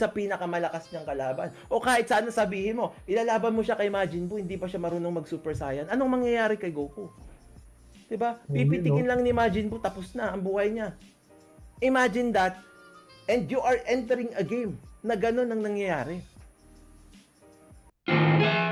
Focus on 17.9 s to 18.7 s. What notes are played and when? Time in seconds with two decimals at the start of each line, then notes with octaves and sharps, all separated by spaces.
18.08 A2 D#3 C4 F4
18.40 G#4 E5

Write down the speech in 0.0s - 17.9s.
sa pinakamalakas niyang kalaban. O kahit sana sabihin mo, ilalaban mo siya kay Majin Buu, hindi pa siya marunong mag Super Saiyan. Anong mangyayari kay Goku? 'Di ba? Pipitikin lang ni Majin Buu tapos na ang buhay niya. Imagine that and you are entering a game na ganun ang nangyayari.